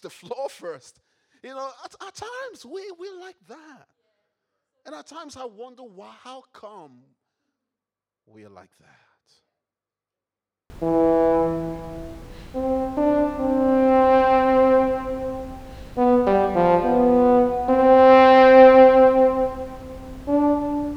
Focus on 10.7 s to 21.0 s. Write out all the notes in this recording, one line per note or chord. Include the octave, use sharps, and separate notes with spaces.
E3
C4
D4
C4
B3
G3
F3
B3
C4
D4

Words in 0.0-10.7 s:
the floor first. You know, at, at times we, we like that. And at times I wonder why, how come we're like that?